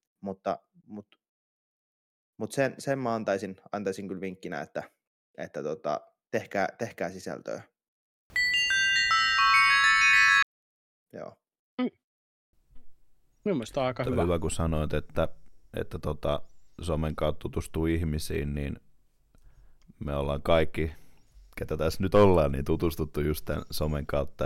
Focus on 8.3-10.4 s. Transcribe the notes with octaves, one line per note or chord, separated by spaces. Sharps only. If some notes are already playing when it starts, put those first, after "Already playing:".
B6
F7
G6
A#6
E6
C#6
C#7
G#6
A6
D#7
B6
G#6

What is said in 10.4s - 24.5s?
Joo. Minun mielestä on aika hyvä. hyvä. kun sanoit, että, että tota, somen kautta tutustuu ihmisiin, niin me ollaan kaikki, ketä tässä nyt ollaan, niin tutustuttu just tämän somen kautta.